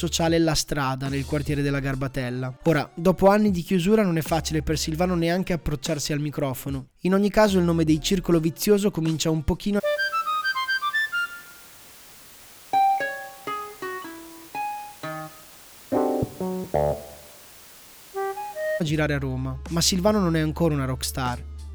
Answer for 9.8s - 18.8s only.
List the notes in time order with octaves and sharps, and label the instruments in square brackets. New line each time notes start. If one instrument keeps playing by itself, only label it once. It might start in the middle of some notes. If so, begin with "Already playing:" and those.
[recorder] D5
G6
E6
D#6
G6
C6
G6
D6
A6
F6
[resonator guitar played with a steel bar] G5
C#5
G#4
F#4
E4
G#5
D#3
[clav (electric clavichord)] C4 D4 D#4 F#4 G4 A4
F#3
D2
[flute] G4
G#5
D#5